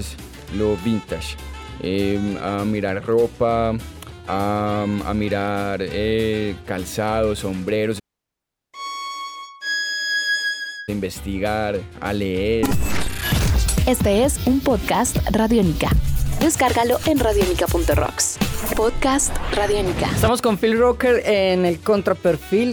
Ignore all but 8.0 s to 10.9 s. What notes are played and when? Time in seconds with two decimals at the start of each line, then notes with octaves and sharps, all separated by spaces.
8.76 C#6
9.63 G#6